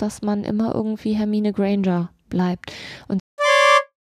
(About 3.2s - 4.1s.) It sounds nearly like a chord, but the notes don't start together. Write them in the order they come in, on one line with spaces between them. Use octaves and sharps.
D5 D6 C6 C#5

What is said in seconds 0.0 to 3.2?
dass man immer irgendwie Hermine Granger bleibt und